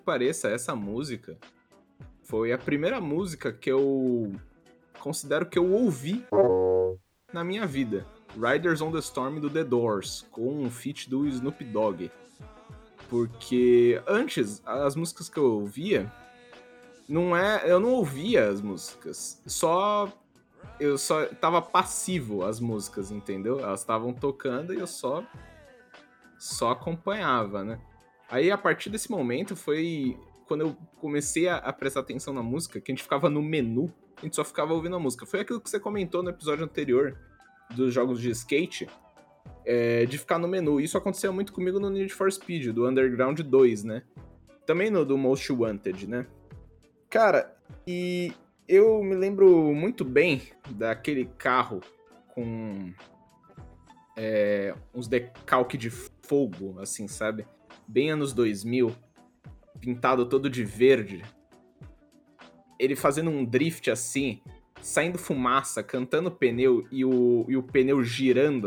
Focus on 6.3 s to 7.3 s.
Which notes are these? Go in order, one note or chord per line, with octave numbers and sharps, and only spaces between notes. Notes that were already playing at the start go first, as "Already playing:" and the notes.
G#2
G3
B2
F#2